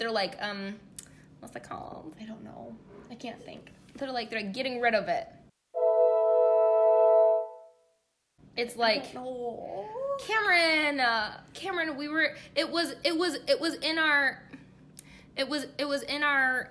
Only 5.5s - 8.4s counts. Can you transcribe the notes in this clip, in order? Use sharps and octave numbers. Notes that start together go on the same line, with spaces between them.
A4 B4 E5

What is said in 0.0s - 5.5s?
They're like um, what's that called? I don't know. I can't think. They're like they're like getting rid of it.